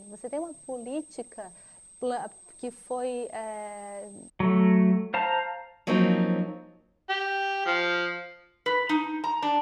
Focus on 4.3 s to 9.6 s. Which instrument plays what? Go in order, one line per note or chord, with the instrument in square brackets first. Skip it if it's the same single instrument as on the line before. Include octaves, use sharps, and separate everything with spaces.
[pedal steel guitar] F#3 A3
C5 F5 A5 A#5
[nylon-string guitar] F3 F#3 A#3 C4 C#4 D#4
[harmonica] G4
F3
[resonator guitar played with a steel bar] B4
D#4
A#5
D4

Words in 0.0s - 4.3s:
Você tem uma política que foi é,